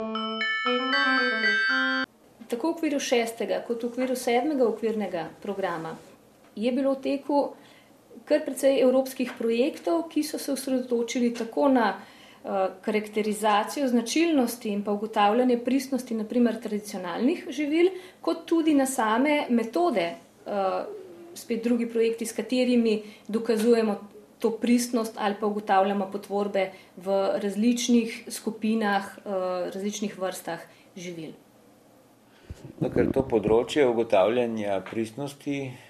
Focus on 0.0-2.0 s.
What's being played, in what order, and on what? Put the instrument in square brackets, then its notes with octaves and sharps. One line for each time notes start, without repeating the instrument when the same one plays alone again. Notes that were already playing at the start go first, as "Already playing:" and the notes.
Already playing: [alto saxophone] A3
[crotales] E6
A6 C#7
[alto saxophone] B3 [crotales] E6
[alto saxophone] C4
[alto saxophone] C#4 [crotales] G6 B6
[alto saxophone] C4
[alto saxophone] B3 [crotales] E6
[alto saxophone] A3
[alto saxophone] G#3 [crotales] G6 B6
[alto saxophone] C4 [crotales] F6